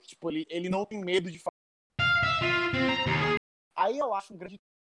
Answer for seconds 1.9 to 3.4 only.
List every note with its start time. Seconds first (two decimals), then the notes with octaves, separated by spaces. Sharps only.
1.99 F5
2.23 E5
2.42 F4
2.74 C4
2.89 A#5
3.07 D#2
3.21 G#4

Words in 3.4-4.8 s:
Aí eu acho um grande